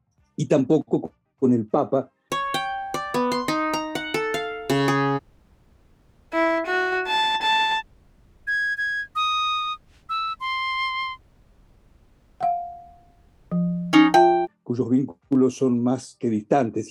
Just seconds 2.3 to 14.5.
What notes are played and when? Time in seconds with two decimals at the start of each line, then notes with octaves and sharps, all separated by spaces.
2.32 C#5
2.54 G5
2.94 D5
3.14 B3
3.32 C6
3.48 D#4
3.73 A#5
3.95 F#5
4.14 A4
4.34 F5
4.70 C#3
4.88 G#4
6.33 E4
6.66 F#4
7.07 A5
7.42 A5
8.47 G#6
8.78 G#6
9.16 D#6
10.09 E6
10.40 C6
12.40 F5 F#5
13.52 F3
13.93 C#4 D#4
14.14 F4 E5 G5 A5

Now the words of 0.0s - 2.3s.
y tampoco con el Papa,